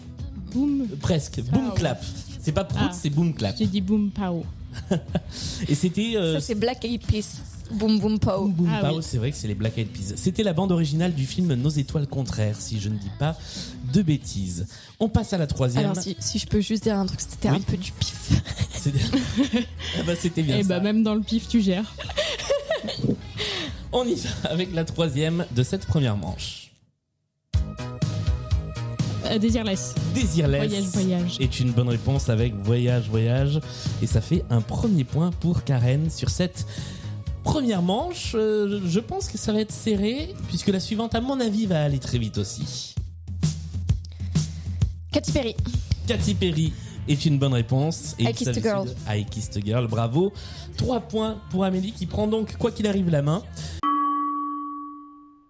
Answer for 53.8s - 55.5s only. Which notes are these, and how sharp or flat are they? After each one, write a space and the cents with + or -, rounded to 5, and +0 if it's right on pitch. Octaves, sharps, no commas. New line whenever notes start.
D4 +0 C#6 +35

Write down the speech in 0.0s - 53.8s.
Boom. presque Boom Ah, Clap. C'est pas Prout, Ah. c'est Boom Clap. J'ai dit boom pow. Et c'était euh, Ça c'est Black Eyed Peas. Boom boom pow. Boom Ah Pow, oui. c'est vrai que c'est les Black Eyed Peas. C'était la bande originale du film Nos étoiles contraires, si je ne dis pas de bêtises. On passe à la troisième. Alors si, si je peux juste dire un truc, c'était Oui. un peu du pif. C'est- Ah bah, c'était bien Et ça. bah, même dans le pif, tu gères. On y va avec la troisième de cette première manche. Euh, Désirless. Désirless Voyage, voyage. est une bonne réponse avec Voyage, Voyage. Et ça fait un premier point pour Karen sur cette première manche. Euh, je pense que ça va être serré, puisque la suivante, à mon avis, va aller très vite aussi. Katy Perry. Katy Perry est une bonne réponse. Et I Kissed a Girl. I Kissed a Girl, bravo. Trois points pour Amélie qui prend donc, quoi qu'il arrive, la main.